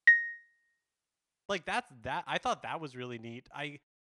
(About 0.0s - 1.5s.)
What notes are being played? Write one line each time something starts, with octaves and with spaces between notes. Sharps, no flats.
A#6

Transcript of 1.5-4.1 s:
Like that's that I thought that was really neat. I